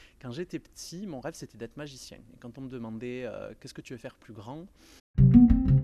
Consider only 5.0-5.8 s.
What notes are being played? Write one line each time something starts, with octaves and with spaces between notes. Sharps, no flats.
C3 F#3
B3
C4
C#2 C3